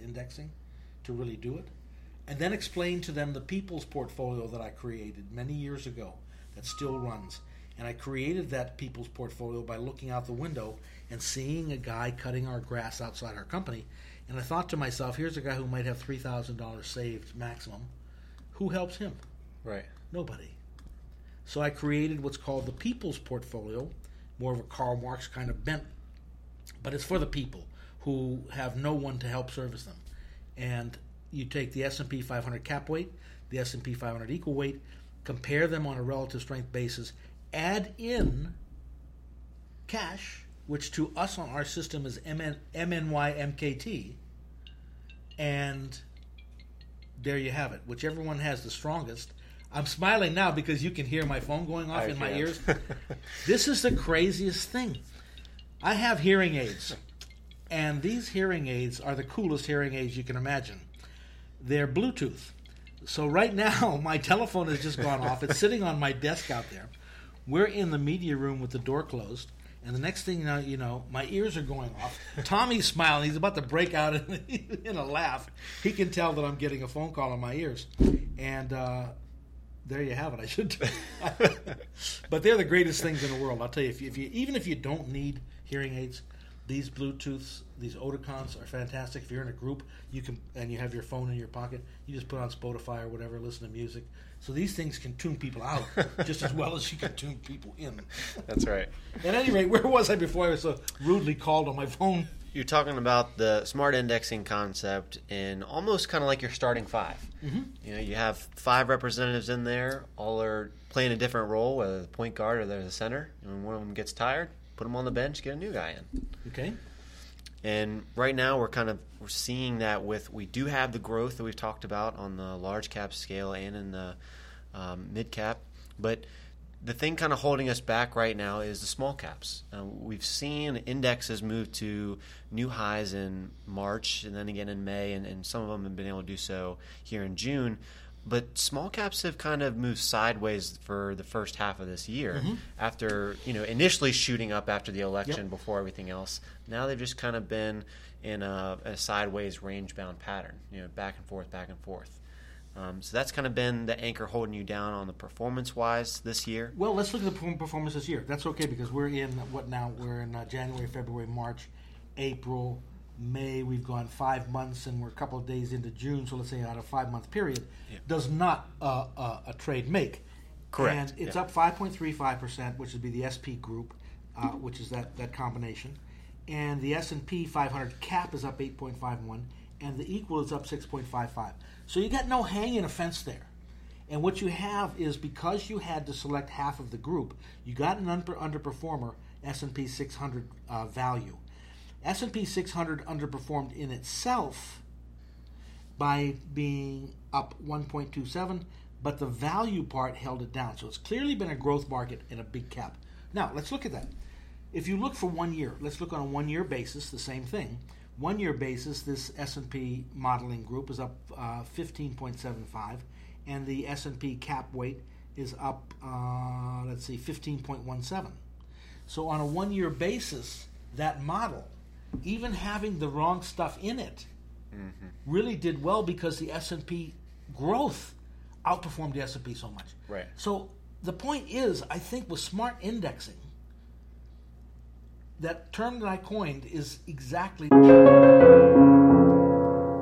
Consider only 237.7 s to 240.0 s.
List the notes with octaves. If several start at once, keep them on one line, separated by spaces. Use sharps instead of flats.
C#3 G#4
C5
C#3 C#5
C5
F2 B4
C#3
F2